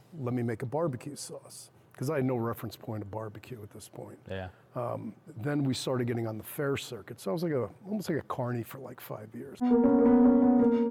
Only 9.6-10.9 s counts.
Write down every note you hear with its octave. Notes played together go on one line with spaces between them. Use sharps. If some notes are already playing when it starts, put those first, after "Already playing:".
Already playing: B3
A#3
C#4
B3
A#3
B3
C#4
B3
A#3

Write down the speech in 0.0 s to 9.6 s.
Let me make a barbecue sauce because I had no reference point of barbecue at this point. Yeah. Um, then we started getting on the fair circuit. So I was like a almost like a carny for like five years.